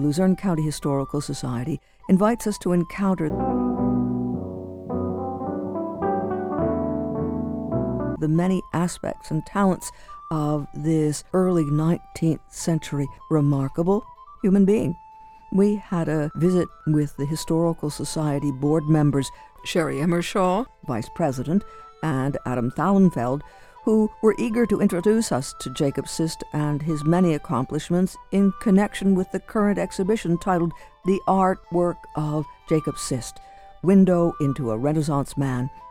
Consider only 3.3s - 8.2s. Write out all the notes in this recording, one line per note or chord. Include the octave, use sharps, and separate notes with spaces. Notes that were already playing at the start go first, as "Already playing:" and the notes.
Already playing: B1 B2 G3
C4
B3
B1 B2 G3 B3
F#2 F#3 A3
F#2 F#3 A3 B3
C4
C4
G2 F#3 A3 D4
E4
G2 F#3 A3 G4
F#4
D4
E2 D3 A3 E4
E2 D3 A3
C2 B2 A3 E4
D4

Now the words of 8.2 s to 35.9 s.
the many aspects and talents of this early 19th century remarkable human being. We had a visit with the Historical Society board members Sherry Emershaw, Vice President, and Adam Thalenfeld, who were eager to introduce us to Jacob Cist and his many accomplishments in connection with the current exhibition titled The Artwork of Jacob Cist Window into a Renaissance Man